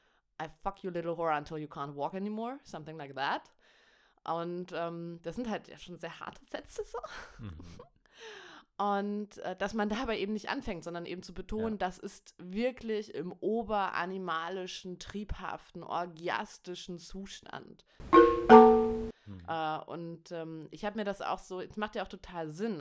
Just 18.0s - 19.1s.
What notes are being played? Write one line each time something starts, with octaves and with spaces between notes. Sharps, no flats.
E4 F4 A#4 B4
A#3 A4 B4 A5 A#5 D6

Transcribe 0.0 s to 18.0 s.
I fuck you little whore until you can't walk anymore, something like that. Und ähm, das sind halt ja schon sehr harte Sätze so. Mhm. Und äh, dass man dabei eben nicht anfängt, sondern eben zu betonen, Ja. das ist wirklich im oberanimalischen, triebhaften, orgiastischen Zustand.